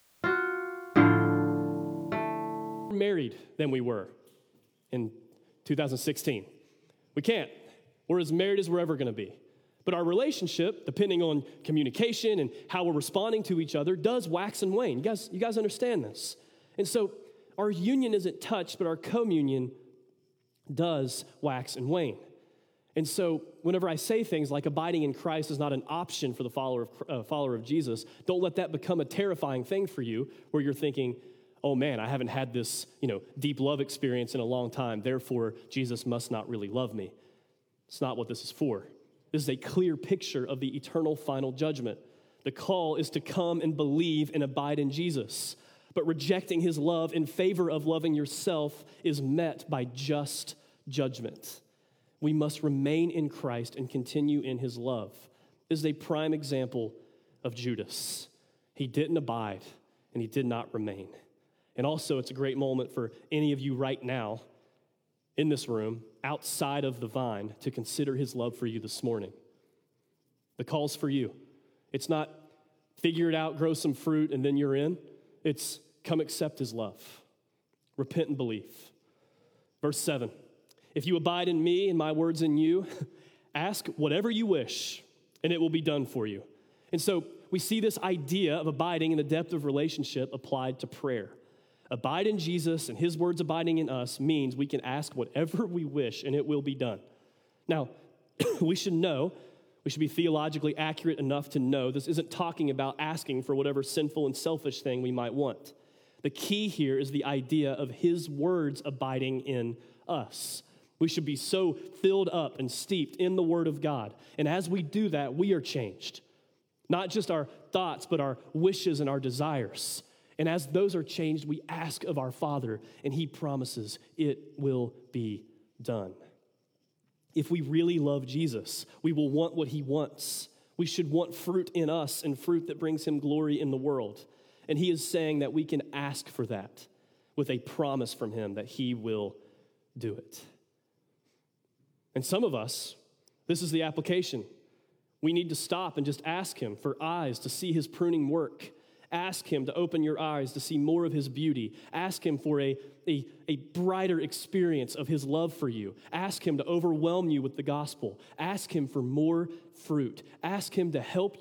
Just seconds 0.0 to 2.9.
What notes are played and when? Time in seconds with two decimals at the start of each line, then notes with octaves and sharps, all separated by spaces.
0.24 F4 F#4
0.96 A2 D3 F3 F4
2.12 A3